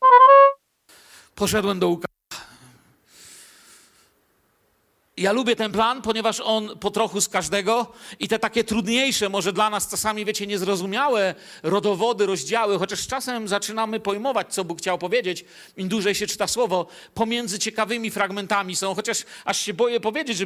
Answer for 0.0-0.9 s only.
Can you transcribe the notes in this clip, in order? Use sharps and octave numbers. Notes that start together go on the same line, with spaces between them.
C5
B4
C5
C#5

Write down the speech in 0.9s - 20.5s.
poszedłem do Łukasza. Ja lubię ten plan, ponieważ on po trochu z każdego i te takie trudniejsze, może dla nas czasami, wiecie, niezrozumiałe rodowody, rozdziały, chociaż czasem zaczynamy pojmować, co Bóg chciał powiedzieć, im dłużej się czyta słowo, pomiędzy ciekawymi fragmentami są, chociaż aż się boję powiedzieć, że